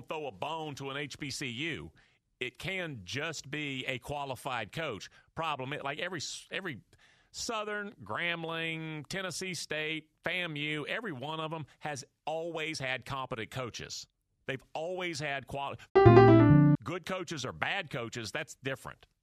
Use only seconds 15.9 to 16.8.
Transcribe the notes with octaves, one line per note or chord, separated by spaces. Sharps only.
G4
A#2 A3 C4 F4
G4
E4
D4
D3 F3 C4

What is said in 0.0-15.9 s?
to throw a bone to an HBCU. It can just be a qualified coach. Problem, like every every Southern, Grambling, Tennessee State, FAMU, every one of them has always had competent coaches. They've always had quality.